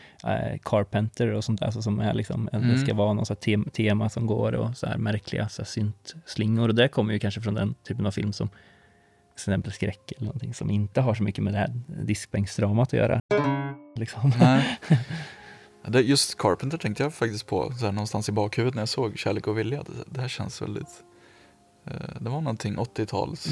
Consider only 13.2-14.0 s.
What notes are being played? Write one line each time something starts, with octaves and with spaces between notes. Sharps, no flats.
G#3
D3
C#3